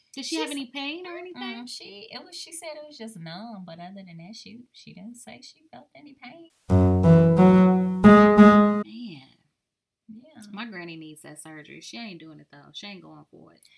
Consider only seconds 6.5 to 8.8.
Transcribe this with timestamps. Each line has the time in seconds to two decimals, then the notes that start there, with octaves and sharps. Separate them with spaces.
6.70 F#2
7.04 E3
7.38 F#3
8.04 G#3
8.38 G#3